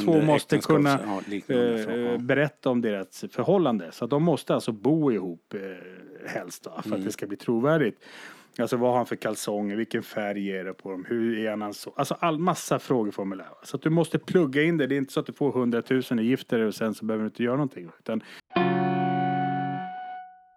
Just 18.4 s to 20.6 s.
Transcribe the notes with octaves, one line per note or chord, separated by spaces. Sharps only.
C#3 F#3 F4 F#5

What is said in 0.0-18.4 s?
två måste äktenskaps- kunna ja, eh, eh, berätta om deras förhållande. Så de måste alltså bo ihop eh, helst va, för Mm. att det ska bli trovärdigt. Alltså vad har han för kalsonger, vilken färg är det på dem, hur är han så? Alltså all massa frågeformulär. Så att du måste plugga in det. Det är inte så att du får 100 000 och gifter och sen så behöver du inte göra någonting. Utan